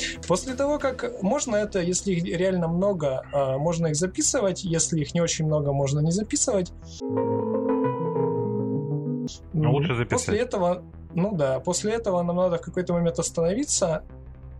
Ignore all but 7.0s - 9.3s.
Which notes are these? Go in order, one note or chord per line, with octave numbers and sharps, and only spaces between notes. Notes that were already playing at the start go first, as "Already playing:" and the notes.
Already playing: C4 G#4 A#4
A2
A#4 C5
A2
A3 A4 B4
C4 A#4 C5
C4 A4 B4
C3 B4
E3 A#4
A4
C3 G#4 A#4
A#2
G#3
C4
D3
D3
B3